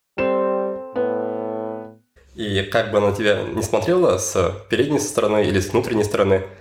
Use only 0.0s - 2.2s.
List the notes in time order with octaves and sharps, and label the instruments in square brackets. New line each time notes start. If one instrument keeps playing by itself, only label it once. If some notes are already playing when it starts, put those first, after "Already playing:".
[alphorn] G3 [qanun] C4 A4 C5 [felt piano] E7
[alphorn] A2 [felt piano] B3